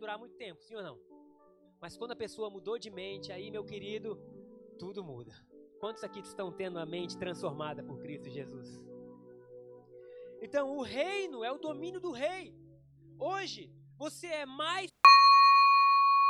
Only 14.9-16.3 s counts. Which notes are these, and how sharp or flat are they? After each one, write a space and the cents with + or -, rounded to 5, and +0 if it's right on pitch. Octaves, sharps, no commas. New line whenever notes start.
C#6 +0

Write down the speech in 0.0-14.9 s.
durar muito tempo, sim ou não? Mas quando a pessoa mudou de mente, aí, meu querido, tudo muda. Quantos aqui estão tendo a mente transformada por Cristo Jesus? Então, o reino é o domínio do rei. Hoje, você é mais